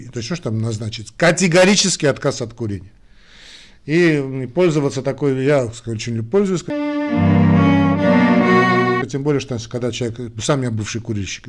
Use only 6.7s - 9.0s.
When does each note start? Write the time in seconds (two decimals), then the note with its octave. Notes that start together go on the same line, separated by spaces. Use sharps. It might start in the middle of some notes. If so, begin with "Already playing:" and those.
Already playing: D4
7.09 G2 E3 A#3
7.55 C#4
7.99 B2 F#3 A#3 D4
8.46 F#4